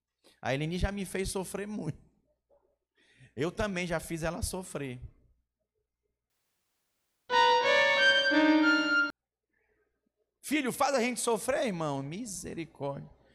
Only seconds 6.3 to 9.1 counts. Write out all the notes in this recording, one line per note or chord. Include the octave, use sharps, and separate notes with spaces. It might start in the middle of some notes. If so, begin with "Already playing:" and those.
B4 A#5
C#5 D5
G6
D4 D#4
F6